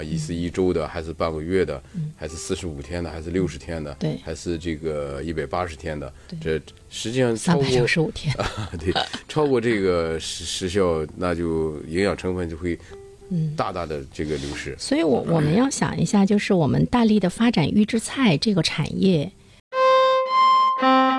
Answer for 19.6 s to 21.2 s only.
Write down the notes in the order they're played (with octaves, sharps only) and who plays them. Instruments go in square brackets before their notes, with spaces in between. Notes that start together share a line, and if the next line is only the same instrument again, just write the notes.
[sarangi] C5
C6
C4